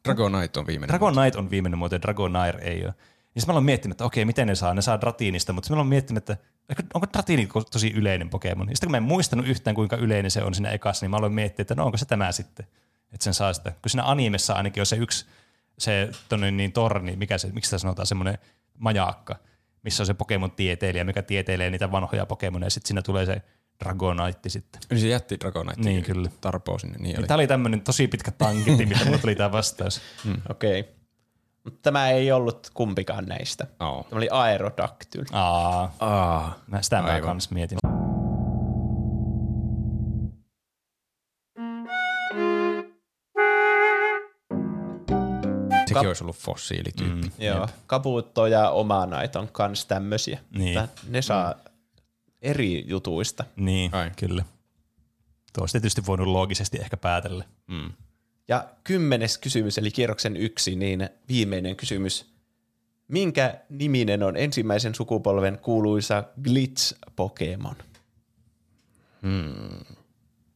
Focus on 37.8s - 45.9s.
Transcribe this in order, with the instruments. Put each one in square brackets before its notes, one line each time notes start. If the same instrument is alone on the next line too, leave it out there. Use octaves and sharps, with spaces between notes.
[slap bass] E1 A1 F#3
[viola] A#3
F#5
G#3 F4
[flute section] F#4 G#4 G5
[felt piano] G#1 F2 F3
[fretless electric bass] B1 G3 [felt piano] D#4 G4 F#5
[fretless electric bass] G2 [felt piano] C4
[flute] G5